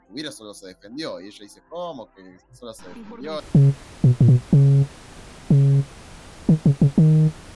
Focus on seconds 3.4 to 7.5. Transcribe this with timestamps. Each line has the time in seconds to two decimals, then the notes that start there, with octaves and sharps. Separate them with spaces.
3.55 C#3
4.04 B2
4.21 A#2
4.28 B2
4.53 C#3
5.50 C#3
6.49 D#3
6.66 C#3
6.82 C#3
6.98 D#3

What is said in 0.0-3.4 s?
Kubira solo se defendió. Y ella dice, ¿cómo que solo se defendió?